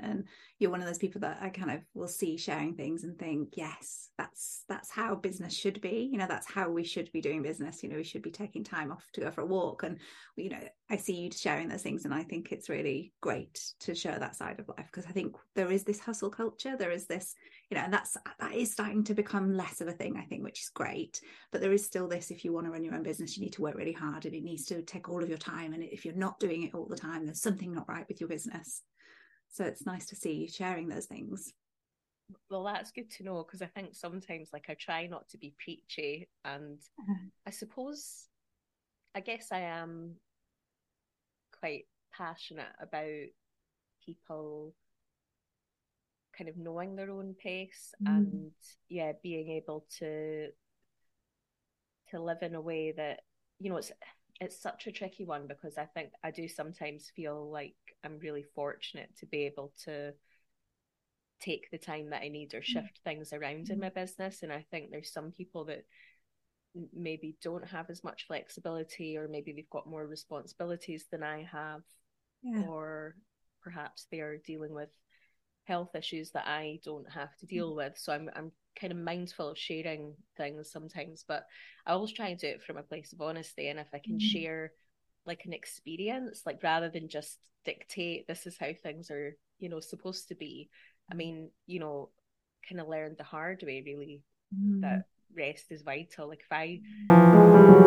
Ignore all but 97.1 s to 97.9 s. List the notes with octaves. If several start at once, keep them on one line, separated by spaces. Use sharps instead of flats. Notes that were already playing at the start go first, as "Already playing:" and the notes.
Already playing: E3 F3
G#3
G3
F#3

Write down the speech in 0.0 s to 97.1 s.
And you're one of those people that I kind of will see sharing things and think, yes, that's that's how business should be. You know, that's how we should be doing business. You know, we should be taking time off to go for a walk. And you know, I see you sharing those things, and I think it's really great to show that side of life because I think there is this hustle culture, there is this, you know, and that's that is starting to become less of a thing, I think, which is great. But there is still this: if you want to run your own business, you need to work really hard, and it needs to take all of your time. And if you're not doing it all the time, there's something not right with your business. So it's nice to see you sharing those things. Well, that's good to know because I think sometimes, like, I try not to be preachy, and Mhm. I suppose, I guess I am quite passionate about people kind of knowing their own pace Mm. and yeah, being able to to live in a way that you know it's it's such a tricky one because I think I do sometimes feel like I'm really fortunate to be able to take the time that I need or mm. shift things around in mm. my business. And I think there's some people that maybe don't have as much flexibility, or maybe they've got more responsibilities than I have, Yeah. or perhaps they're dealing with health issues that I don't have to deal mm. with. So I'm I'm kind of mindful of sharing things sometimes, but I always try and do it from a place of honesty. And if I can Mhm. share like an experience, like rather than just dictate this is how things are, you know, supposed to be. I mean, you know, kind of learned the hard way really Mm. that rest is vital. Like if I